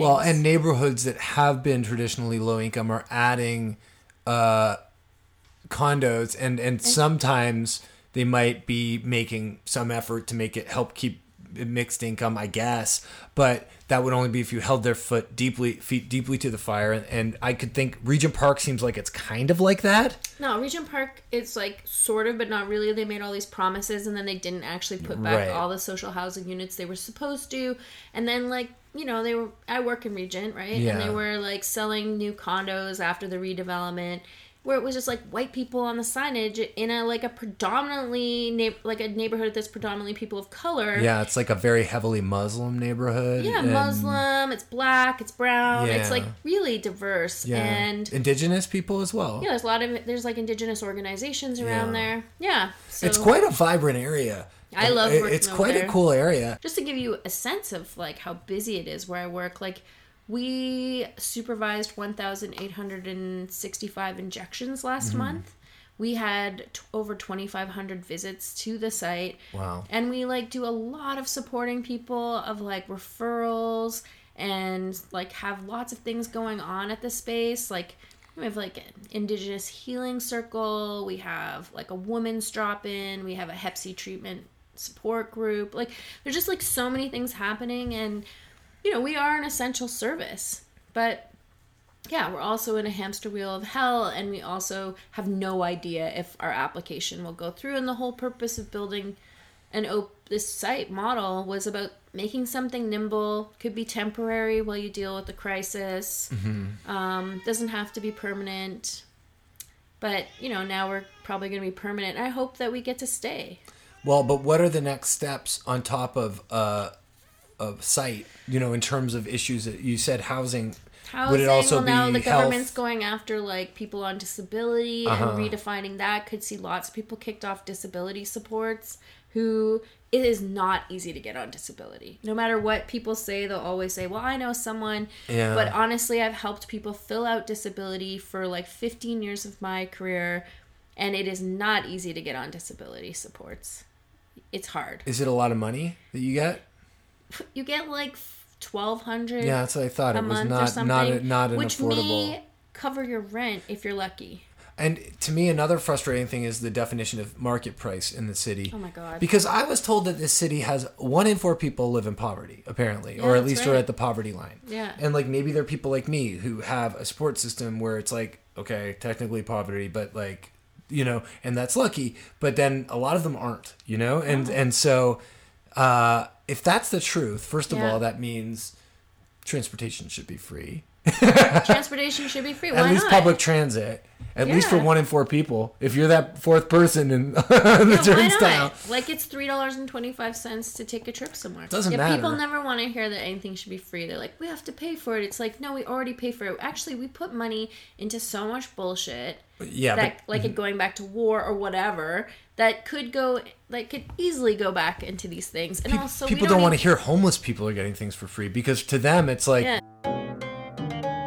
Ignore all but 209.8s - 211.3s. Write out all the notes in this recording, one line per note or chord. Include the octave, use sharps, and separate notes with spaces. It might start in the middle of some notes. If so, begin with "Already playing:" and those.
Already playing: A2
C2 B2 G#3 C#4
C4
E1 D#2 D3 B3
A#3
C#4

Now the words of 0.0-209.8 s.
Well, and neighborhoods that have been traditionally low income are adding uh, condos, and and sometimes they might be making some effort to make it help keep mixed income, I guess. But that would only be if you held their foot deeply feet deeply to the fire. And I could think Regent Park seems like it's kind of like that. No, Regent Park is like sort of, but not really. They made all these promises and then they didn't actually put back Right. all the social housing units they were supposed to. And then, like, you know, they were, I work in Regent, right? Yeah. And they were like selling new condos after the redevelopment where it was just like white people on the signage in a like a predominantly, na- like a neighborhood that's predominantly people of color. Yeah, it's like a very heavily Muslim neighborhood. Yeah, and- Muslim, it's black, it's brown, it's like really diverse. Yeah, And indigenous people as well. yeah, there's a lot of there's like indigenous organizations around Yeah. there. Yeah, so It's quite a vibrant area. I love It- It's quite there. a cool area. just to give you a sense of like how busy it is where I work. Like we supervised 1,865 injections last Mm-hmm. month. We had t- over 2,500 visits to the site. Wow. And we like do a lot of supporting people of like referrals and like have lots of things going on at the space. Like we have like an indigenous healing circle. We have like a woman's drop in. We have a Hep C treatment support group. Like there's just like so many things happening and you know, we are an essential service. But yeah, we're also in a hamster wheel of hell, and we also have no idea if our application will go through. And the whole purpose of building an op- this site model was about making something nimble, could be temporary while you deal with the crisis, um, doesn't have to be permanent. But you know, now we're probably going to be permanent. I hope that we get to stay. Well, but what are the next steps on top of uh, a site? You know, in terms of issues that you said housing. Housing, would it also well, now the health? government's going after like people on disability Uh-huh. and redefining that. Could see lots of people kicked off disability supports who it is not easy to get on disability. No matter what people say, they'll always say, "Well, I know someone." Yeah. But honestly, I've helped people fill out disability for like 15 years of my career, and it is not easy to get on disability supports. It's hard. Is it a lot of money that you get? You get like 1200 Yeah, that's what I thought. It was not not not an which affordable. may cover your rent if you're lucky. And to me, another frustrating thing is the definition of market price in the city. Oh my God. Because I was told that this city has one in four people live in poverty, apparently, Yeah, or at least are at the poverty line. Yeah. And like maybe there are people like me who have a support system where it's like, okay, technically poverty, but like, you know, and that's lucky. But then a lot of them aren't, you know, and and so uh, if that's the truth, first of Yeah. all, that means transportation should be free. Transportation should be free. At least not? public transit. At least for one in four people. If you're that fourth person in the Yeah, turnstile. Like it's three dollars and twenty five cents to take a trip somewhere. Doesn't yeah, matter. People never want to hear that anything should be free. They're like, we have to pay for it. It's like, no, we already pay for it. Actually, we put money into so much bullshit Yeah, that, but like it going back to war or whatever, that could go, like, could easily go back into these things. And also, people don't don't want to hear homeless people are getting things for free because to them it's like Yeah.